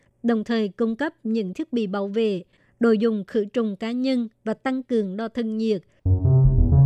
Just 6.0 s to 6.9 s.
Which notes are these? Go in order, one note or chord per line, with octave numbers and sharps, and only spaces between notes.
F#2
C3
E1
E2
C#3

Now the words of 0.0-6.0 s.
đồng thời cung cấp những thiết bị bảo vệ, đồ dùng khử trùng cá nhân và tăng cường đo thân nhiệt,